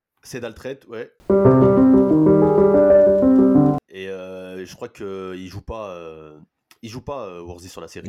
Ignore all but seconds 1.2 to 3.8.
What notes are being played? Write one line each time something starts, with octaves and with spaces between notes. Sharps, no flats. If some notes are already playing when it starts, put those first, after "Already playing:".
G3
C3
G3
C4
G3
D#3
G3
G#4
G3
D4
D5
G3
C4
G3
D3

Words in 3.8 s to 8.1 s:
Et euh, je crois qu'il joue pas, euh, il joue pas euh, Warzy sur la série.